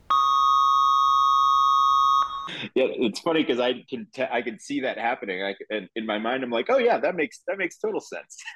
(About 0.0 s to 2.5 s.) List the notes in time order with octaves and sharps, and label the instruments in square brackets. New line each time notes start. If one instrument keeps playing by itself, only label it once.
[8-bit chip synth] C#6 D#6